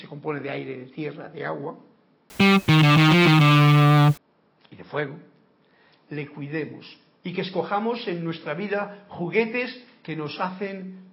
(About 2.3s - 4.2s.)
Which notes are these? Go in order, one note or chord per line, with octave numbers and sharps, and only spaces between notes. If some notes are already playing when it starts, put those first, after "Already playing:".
G3
D#3
D3
D#3
F3
D#3
D3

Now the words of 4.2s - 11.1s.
y de fuego, le cuidemos y que escojamos en nuestra vida juguetes que nos hacen